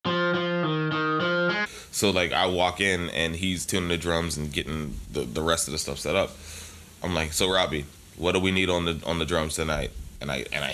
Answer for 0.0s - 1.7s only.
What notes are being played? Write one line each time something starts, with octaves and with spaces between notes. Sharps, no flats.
F3
F3
D#3
D#3
F3
G#3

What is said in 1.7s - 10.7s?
So like I walk in and he's tuning the drums and getting the, the rest of the stuff set up. I'm like, so Robbie, what do we need on the on the drums tonight? And I and I